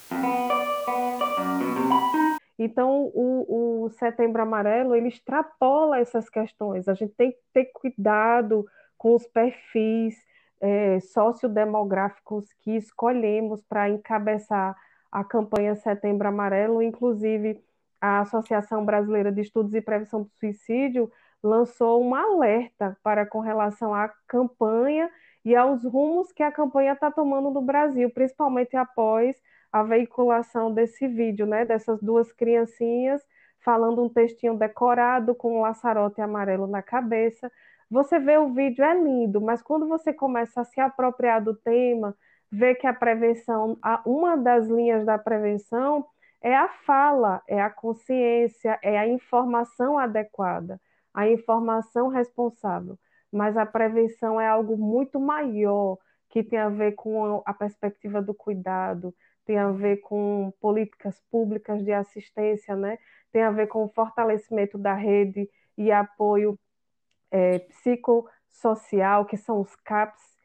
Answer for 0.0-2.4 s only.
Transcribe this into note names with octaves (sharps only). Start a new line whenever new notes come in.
F2
B3
D5
B3
D5
F#2
B2
C3
B5
D#4